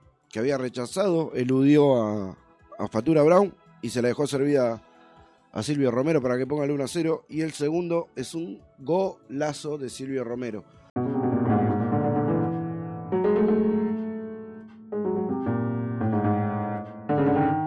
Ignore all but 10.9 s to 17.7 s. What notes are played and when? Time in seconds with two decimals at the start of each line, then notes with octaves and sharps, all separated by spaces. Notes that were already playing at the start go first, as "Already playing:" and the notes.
10.96 B2
11.05 C#3
11.14 C3
11.23 B2
11.32 A#2
11.45 A2
11.50 G#2
11.68 G#2
11.80 A#2
11.92 D3
12.04 D3
12.16 D3
12.28 E3
13.12 F#3
13.24 G#3
13.36 A3
13.48 A3
14.92 G#3
15.05 F#3
15.16 F#3
15.29 C3
15.46 A#2
16.01 A2
16.13 G#2
16.24 G#2
17.09 D3
17.18 C#3
17.26 D3
17.36 D#3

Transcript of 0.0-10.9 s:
que había rechazado, eludió a, Fatura Brown y se la dejó servida a Silvio Romero para que ponga el 1 a 0. Y el segundo es un golazo de Silvio Romero.